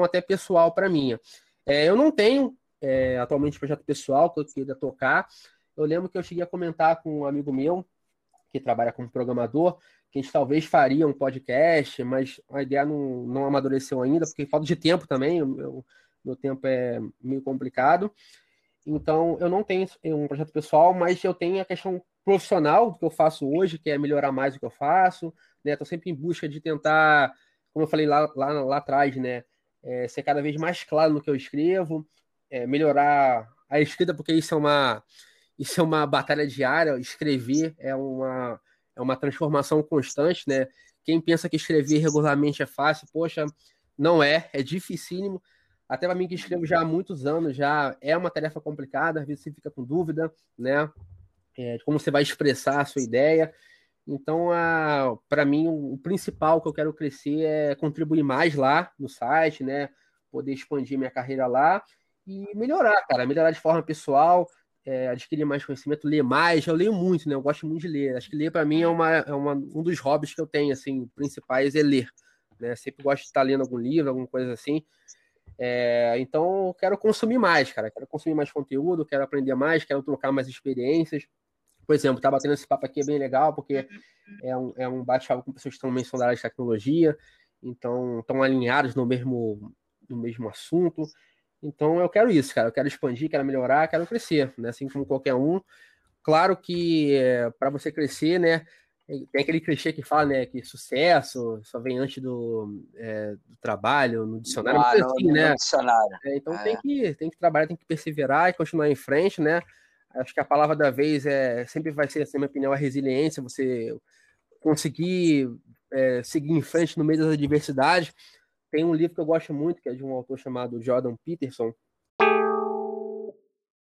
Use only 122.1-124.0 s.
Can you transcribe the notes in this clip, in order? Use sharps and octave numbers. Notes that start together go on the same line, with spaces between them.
A3 G4 G#4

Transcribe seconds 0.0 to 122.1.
até pessoal para mim. É, eu não tenho é, atualmente projeto pessoal que eu queira tocar. eu lembro que eu cheguei a comentar com um amigo meu, que trabalha como programador, que a gente talvez faria um podcast, mas a ideia não, não amadureceu ainda, porque falta de tempo também, o meu, meu tempo é meio complicado. Então, eu não tenho um projeto pessoal, mas eu tenho a questão profissional do que eu faço hoje, que é melhorar mais o que eu faço, né? Estou sempre em busca de tentar, como eu falei lá, lá, lá atrás, né? É, ser cada vez mais claro no que eu escrevo, é, melhorar a escrita, porque isso é uma isso é uma batalha diária. Escrever é uma é uma transformação constante, né? Quem pensa que escrever regularmente é fácil, poxa, não é, é dificílimo. Até para mim que escrevo já há muitos anos, já é uma tarefa complicada, às vezes você fica com dúvida, né? É, de como você vai expressar a sua ideia. Então, para mim, o, principal que eu quero crescer é contribuir mais lá no site, né? Poder expandir minha carreira lá e melhorar, cara, melhorar de forma pessoal, é, adquirir mais conhecimento, ler mais. Eu leio muito, né? Eu gosto muito de ler. Acho que ler para mim é, uma, é uma, um dos hobbies que eu tenho, assim, principais é ler. Né? Sempre gosto de estar lendo algum livro, alguma coisa assim. É, então, quero consumir mais, cara. Quero consumir mais conteúdo, quero aprender mais, quero trocar mais experiências. Por exemplo, tá batendo esse papo aqui é bem legal, porque é um, é um bate-papo com pessoas que estão mencionando área de tecnologia, então estão alinhados no mesmo, no mesmo assunto. Então eu quero isso, cara. Eu quero expandir, quero melhorar, quero crescer, né? Assim como qualquer um. Claro que é, para você crescer, né? Tem aquele clichê que fala, né, que sucesso só vem antes do, é, do trabalho, no dicionário, ah, não, assim, né? dicionário. É, então é. tem, que, tem que trabalhar, tem que perseverar e continuar em frente, né? Acho que a palavra da vez é sempre vai ser, assim, na minha opinião, a resiliência, você conseguir é, seguir em frente no meio das adversidades. Tem um livro que eu gosto muito, que é de um autor chamado Jordan Peterson,